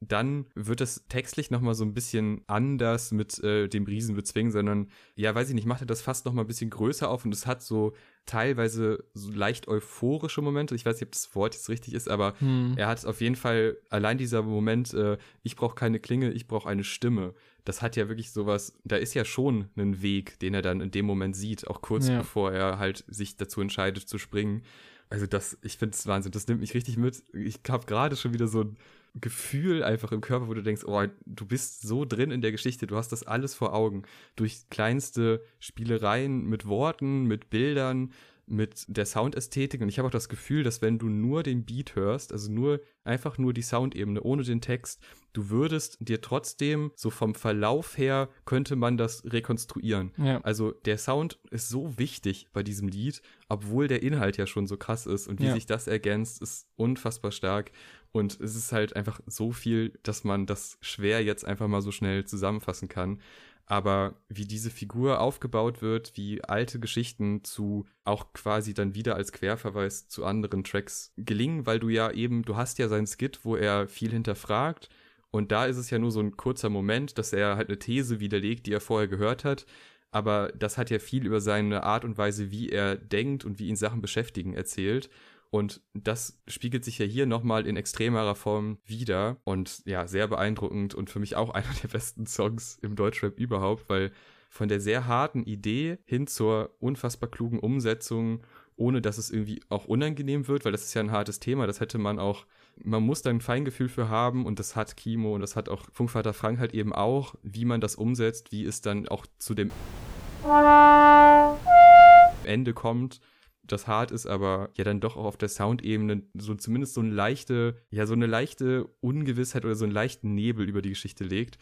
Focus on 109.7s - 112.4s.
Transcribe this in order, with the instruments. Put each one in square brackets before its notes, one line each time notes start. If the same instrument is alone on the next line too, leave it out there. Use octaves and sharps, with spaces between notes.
[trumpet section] D4
F5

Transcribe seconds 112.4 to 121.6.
Ende kommt das hart ist, aber ja dann doch auch auf der Soundebene so zumindest so eine leichte, ja so eine leichte Ungewissheit oder so einen leichten Nebel über die Geschichte legt.